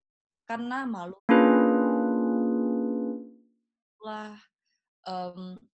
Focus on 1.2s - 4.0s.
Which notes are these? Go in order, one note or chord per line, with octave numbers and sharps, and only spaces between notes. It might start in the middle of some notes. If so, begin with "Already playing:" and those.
A#3 C#4 D4 F4 G#4 B4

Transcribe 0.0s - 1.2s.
karena malu